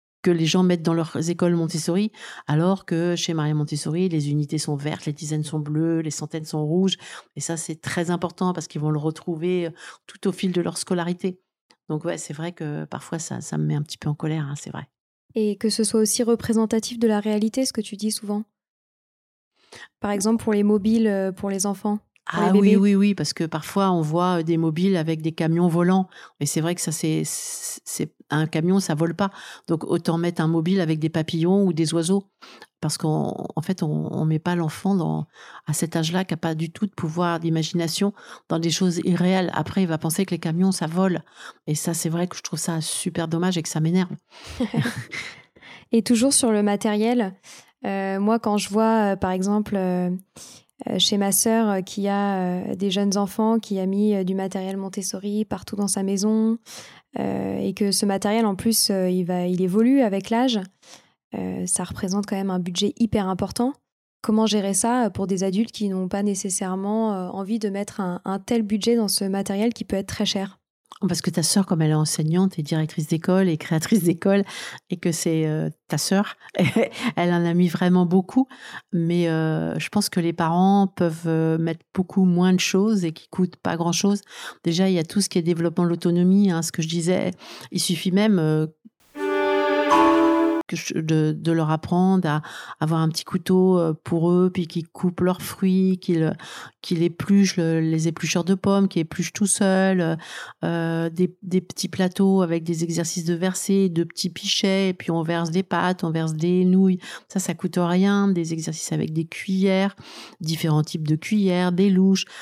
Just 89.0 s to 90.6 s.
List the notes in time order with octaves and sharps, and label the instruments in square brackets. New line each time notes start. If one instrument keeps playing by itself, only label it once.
[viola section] D4 G#4 [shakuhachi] G4
[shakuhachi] E4 [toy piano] A5 B5 C#6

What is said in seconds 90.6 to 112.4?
de, de, leur apprendre à avoir un petit couteau euh, pour eux, puis qu'ils coupent leurs fruits, qu'ils qu'ils épluchent les éplucheurs de pommes, qu'ils épluchent tout seuls, euh, des, des, petits plateaux avec des exercices de verser, de petits pichets, et puis on verse des pâtes, on verse des nouilles. Ça, ça coûte rien. Des exercices avec des cuillères, différents types de cuillères, des louches.